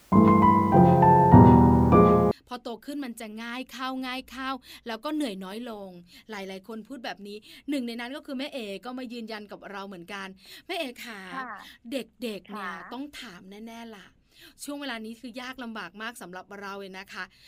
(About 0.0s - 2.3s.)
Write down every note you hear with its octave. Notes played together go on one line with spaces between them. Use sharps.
G2 E3 A3 C6
C6
B5
F#2 C#3 F3 G5
A5
E2 B2 G3 A#5
A#2 F3 G#3 D6